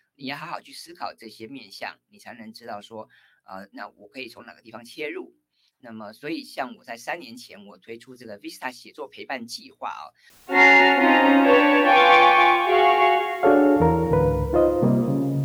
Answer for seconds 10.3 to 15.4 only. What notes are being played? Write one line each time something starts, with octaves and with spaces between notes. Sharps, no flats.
C#4 F#4 A5 A#5 F6 C7
C4 C#4 D#4 F4 A#5
D4 B4 C#5 G5 A5
F4 B4 G5 G#5 C#6 D6
F#4 G#4 F5 C#6
D4 F#4 G#4 A4 C#5 F5
E2 E3 A#4 A#5
C#2 G#2 D3 B4
D#4 F4 C5 D#5
C3 G3 A#3
C#3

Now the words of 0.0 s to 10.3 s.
你要好好去思考这些面向，你才能知道说，呃，那我可以从哪个地方切入。那么，所以像我在三年前，我推出这个 Vista 写作陪伴计划啊，